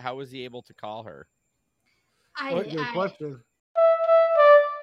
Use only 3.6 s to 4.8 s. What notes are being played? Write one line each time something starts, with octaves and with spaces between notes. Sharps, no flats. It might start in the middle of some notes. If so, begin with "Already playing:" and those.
E5
E5
D5